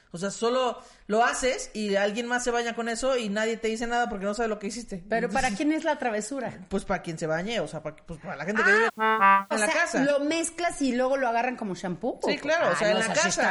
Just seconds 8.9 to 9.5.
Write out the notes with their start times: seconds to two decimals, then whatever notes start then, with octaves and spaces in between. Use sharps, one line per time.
9.00 A3
9.20 G3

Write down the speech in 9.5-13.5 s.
o en la casa. lo mezclas y luego lo agarran como shampoo. Sí, claro, o Ah, sea, en no, la casa.